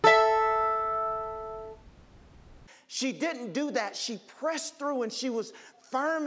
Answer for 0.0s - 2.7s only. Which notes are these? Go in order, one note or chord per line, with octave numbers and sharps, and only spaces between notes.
A4 E5